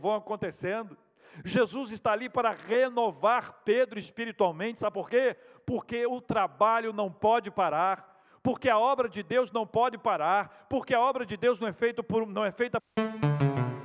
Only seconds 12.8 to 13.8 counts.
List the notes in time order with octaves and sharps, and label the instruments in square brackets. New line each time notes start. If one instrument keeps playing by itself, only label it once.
[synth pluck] A3
D3
C#3
B2